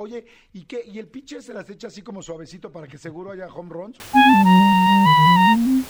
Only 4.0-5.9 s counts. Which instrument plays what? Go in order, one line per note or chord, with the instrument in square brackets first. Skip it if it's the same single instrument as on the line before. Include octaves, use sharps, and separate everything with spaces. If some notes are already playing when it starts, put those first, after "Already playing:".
[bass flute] C4 [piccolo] G#5
[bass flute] C4
[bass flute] G3 [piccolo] A5
[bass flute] F#3 [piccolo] A#5
[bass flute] G3
F#3
G3
[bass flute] D#3 [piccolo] B5
[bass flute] D#3
F3
[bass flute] F#3 [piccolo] A#5
[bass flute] A3
A#3
C4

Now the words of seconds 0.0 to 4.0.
Oye, ¿y qué? ¿Y el pitcher se las echa así como suavecito para que seguro haya home runs